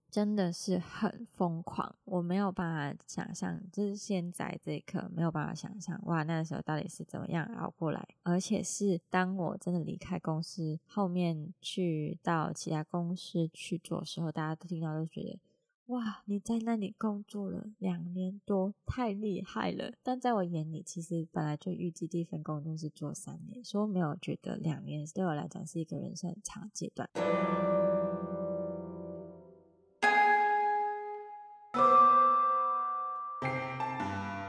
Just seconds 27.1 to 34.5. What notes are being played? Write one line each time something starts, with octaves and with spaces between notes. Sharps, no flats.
F2 E3 F#3 G3 D5
G#4 G#5
B3 B4 C5 D6 E6
C3 G5 C7
A5
G2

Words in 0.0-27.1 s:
真的是很疯狂，我没有办法想象，就是现在这一刻没有办法想象，哇，那时候到底是怎么样熬过来？而且是当我真的离开公司，后面去到其他公司去做时候，大家都听到都觉得。哇，你在那里工作了两年多，太厉害了！但在我眼里，其实本来就预计第一份工作是做三年，所以我没有觉得两年对我来讲是一个人生很长阶段。